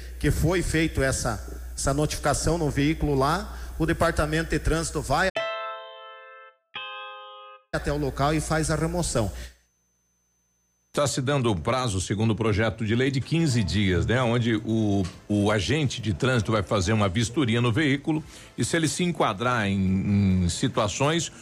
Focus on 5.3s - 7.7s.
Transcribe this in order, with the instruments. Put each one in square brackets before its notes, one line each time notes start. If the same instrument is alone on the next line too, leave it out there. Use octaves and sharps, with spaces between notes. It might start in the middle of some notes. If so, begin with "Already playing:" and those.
[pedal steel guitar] A4 C5 [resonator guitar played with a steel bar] E5
[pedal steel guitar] G#4 C5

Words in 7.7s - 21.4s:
até o local e faz a remoção. Está se dando o prazo, segundo o projeto de lei, de 15 dias, né? Onde o, o agente de trânsito vai fazer uma vistoria no veículo e se ele se enquadrar em, em situações,